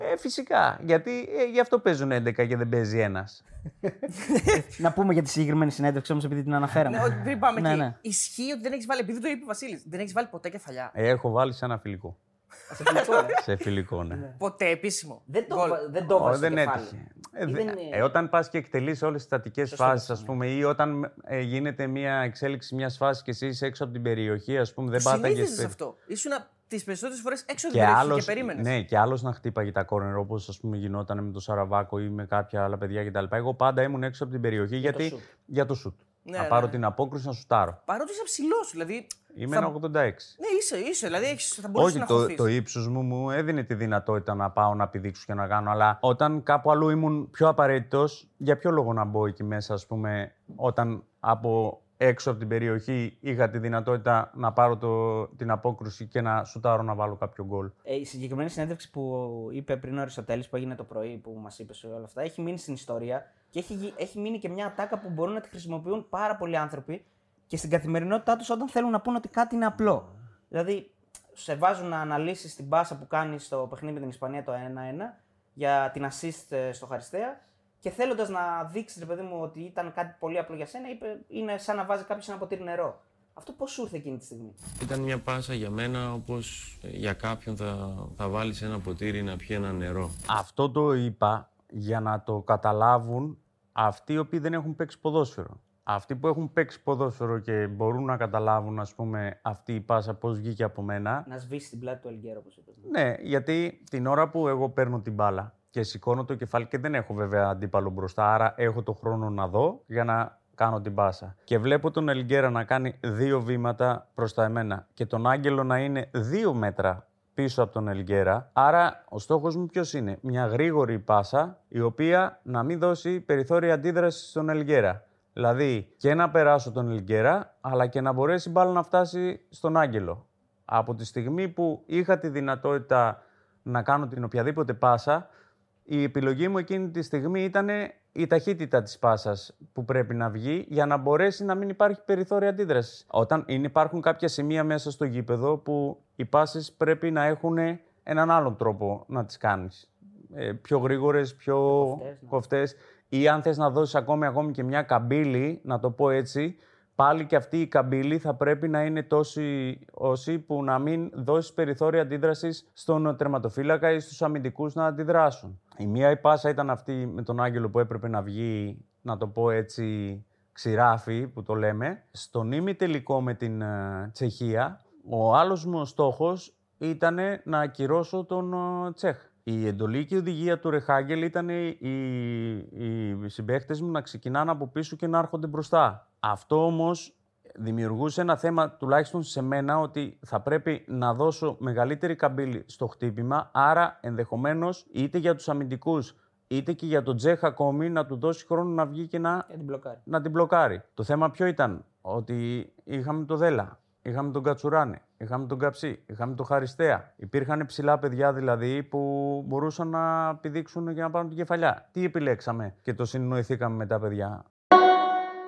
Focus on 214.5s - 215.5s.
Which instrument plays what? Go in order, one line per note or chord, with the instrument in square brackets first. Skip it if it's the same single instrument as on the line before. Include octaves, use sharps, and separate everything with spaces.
[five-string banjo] F#4